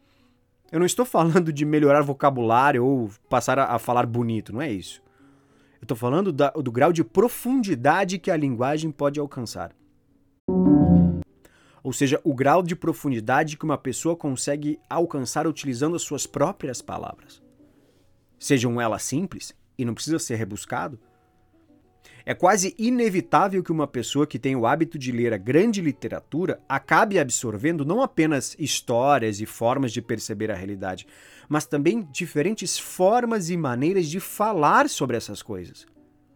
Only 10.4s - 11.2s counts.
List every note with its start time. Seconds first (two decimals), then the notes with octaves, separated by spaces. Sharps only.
10.48 F#3
10.66 D3
10.81 F2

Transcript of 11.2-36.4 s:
ou seja, o grau de profundidade que uma pessoa consegue alcançar utilizando as suas próprias palavras. Sejam elas simples e não precisa ser rebuscado. É quase inevitável que uma pessoa que tem o hábito de ler a grande literatura acabe absorvendo não apenas histórias e formas de perceber a realidade, mas também diferentes formas e maneiras de falar sobre essas coisas.